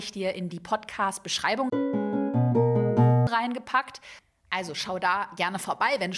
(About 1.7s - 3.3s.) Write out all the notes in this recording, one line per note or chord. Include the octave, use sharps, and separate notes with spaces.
C#4 B4
G#3
C#4
B2
B2 A#4
G#3
B2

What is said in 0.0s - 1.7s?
ich dir in die Podcast-Beschreibung